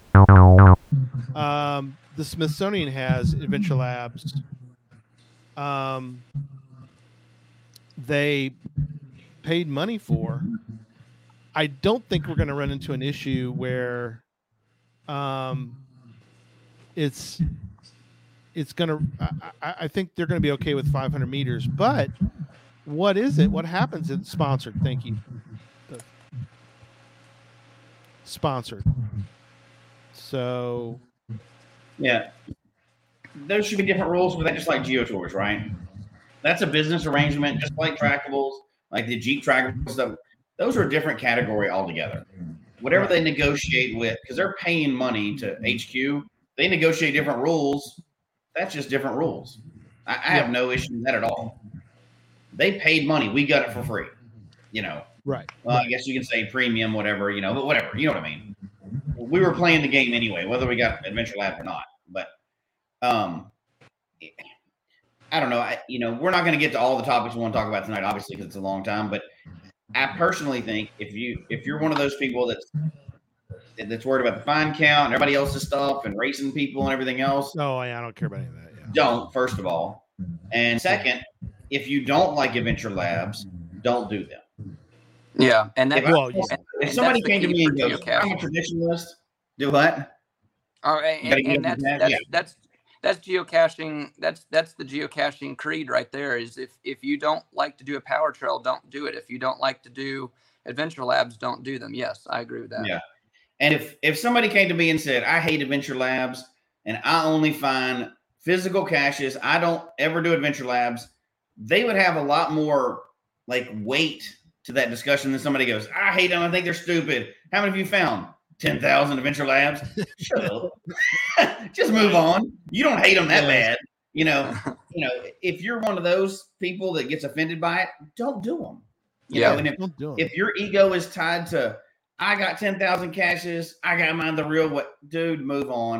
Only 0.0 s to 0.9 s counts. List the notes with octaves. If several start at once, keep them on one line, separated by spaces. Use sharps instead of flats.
G2
G2
F#2
G2
F#2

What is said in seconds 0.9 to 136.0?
Um, the Smithsonian has adventure labs. Um, they paid money for. I don't think we're going to run into an issue where um, it's it's gonna I, I think they're gonna be okay with 500 meters but what is it what happens if it's sponsored thank you sponsored so Yeah. There should be different rules for that, just like geotours, right? That's a business arrangement, just like trackables, like the Jeep trackables stuff. Those are a different category altogether. Whatever they negotiate with, because they're paying money to HQ, they negotiate different rules. That's just different rules. I, I have no issue with that at all. They paid money. We got it for free. You know, right well, I guess you can say premium, whatever, you know, but whatever. You know what I mean? We were playing the game anyway, whether we got Adventure Lab or not. But um, I don't know. I, you know, we're not going to get to all the topics we want to talk about tonight, obviously, because it's a long time. But I personally think if you if you're one of those people that's that's worried about the find count and everybody else's stuff and racing people and everything else, No, I, I don't care about any of that yeah don't first of all, and second, if you don't like Adventure Labs, don't do them. Yeah, and that If, Well, yeah. if somebody came to me and for goes, geocaching. "I'm a traditionalist," do what? Oh, All right, and, and, and that's that, that's, yeah. that's that's geocaching. That's that's the geocaching creed right there. Is if if you don't like to do a power trail, don't do it. If you don't like to do adventure labs, don't do them. Yes, I agree with that. Yeah. And if if somebody came to me and said, "I hate Adventure Labs and I only find physical caches, I don't ever do Adventure Labs," they would have a lot more like weight to that discussion than somebody goes, "I hate them. I think they're stupid." How many of you found ten thousand Adventure Labs? Shut up. Just move on. You don't hate them that bad. You know. You know. If you're one of those people that gets offended by it, don't do them. You Yeah. know, and if don't do it if your ego is tied to I got 10,000 caches, I got mine the real what dude, move on.